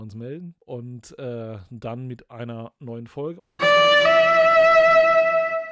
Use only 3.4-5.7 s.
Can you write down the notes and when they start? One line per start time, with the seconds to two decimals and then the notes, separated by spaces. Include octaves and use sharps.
3.61 D5
4.05 E5